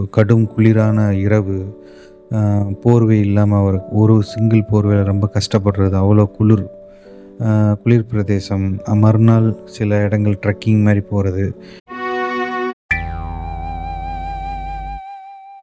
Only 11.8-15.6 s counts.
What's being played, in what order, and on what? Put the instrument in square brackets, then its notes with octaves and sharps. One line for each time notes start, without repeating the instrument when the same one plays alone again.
[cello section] B3 F#4
[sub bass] G1 [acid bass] E2 [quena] G5 [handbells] A6 B6 D7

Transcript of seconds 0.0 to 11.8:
கடும் குளிரான இரவு போர்வை இல்லாமல் அவர் ஒரு சிங்கிள் போர்வையில் ரொம்ப கஷ்டப்படுறது அவ்வளோ குளிர். குளிர் பிரதேசம் மறுநாள் சில இடங்கள் ட்ரெக்கிங் மாதிரி போகிறது